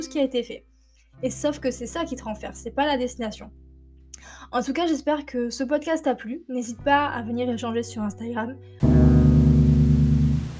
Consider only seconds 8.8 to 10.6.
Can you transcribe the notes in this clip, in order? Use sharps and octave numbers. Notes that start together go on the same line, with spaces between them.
D2 B2 D#3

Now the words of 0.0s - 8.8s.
ce qui a été fait. Et sauf que c'est ça qui te rend faire, c'est pas la destination. En tout cas, j'espère que ce podcast t'a plu. N'hésite pas à venir échanger sur Instagram,